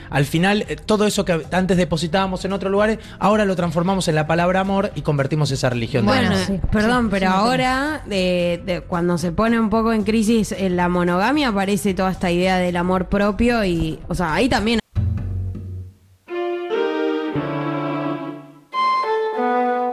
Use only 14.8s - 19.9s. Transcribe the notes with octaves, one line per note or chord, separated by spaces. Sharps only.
F2 A2
F#1
F#2
F4 D5
D#4 G4 A#4
D3 F3 C#4 E4
C6
A4
B3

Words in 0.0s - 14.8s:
al final eh, todo eso que antes depositábamos en otros lugares, ahora lo transformamos en la palabra amor y convertimos esa religión. de Bueno, amor. sí, perdón, sí, pero sí, ahora, de, de- cuando se pone un poco en crisis en la monogamia, aparece toda esta idea del amor propio y, o sea, ahí también